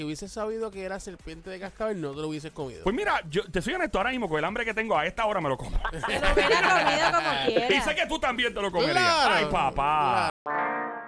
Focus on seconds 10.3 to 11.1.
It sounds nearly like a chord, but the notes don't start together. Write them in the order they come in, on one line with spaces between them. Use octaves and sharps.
D3 A3 F3 A#3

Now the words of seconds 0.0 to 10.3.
hubieses sabido que era serpiente de cascabel, no te lo hubieses comido. Pues mira, yo te soy honesto ahora mismo, con el hambre que tengo a esta hora me lo como. Te lo hubiera comido como quiera. Y sé que tú también te lo comerías. Claro, Ay, papá.